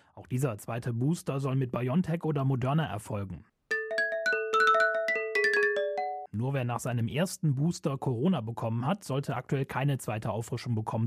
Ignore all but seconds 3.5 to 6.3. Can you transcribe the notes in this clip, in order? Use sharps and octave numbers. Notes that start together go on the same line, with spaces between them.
A4 A6
E5
G#6
E5
F#6
A4
A4 E6
F#6
E6
E5
F#6
E5
B6
A4
G#4 B6
A6
G#4 G#6
A6
D5
F#5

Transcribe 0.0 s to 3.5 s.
Auch dieser zweite Booster soll mit BioNTech oder Moderna erfolgen.